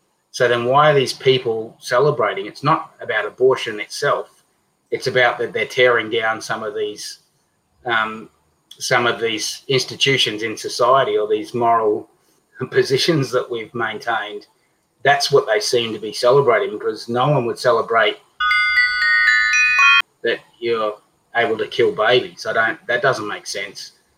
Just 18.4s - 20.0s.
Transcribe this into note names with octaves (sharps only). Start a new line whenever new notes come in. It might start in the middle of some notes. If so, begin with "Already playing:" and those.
Already playing: D#6 F#6
C7
B6
A#6
A6
D#7
C#6 F6 D#7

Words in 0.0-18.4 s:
So then, why are these people celebrating? It's not about abortion itself. It's about that they're tearing down some of these, um, some of these institutions in society or these moral positions that we've maintained. That's what they seem to be celebrating because no one would celebrate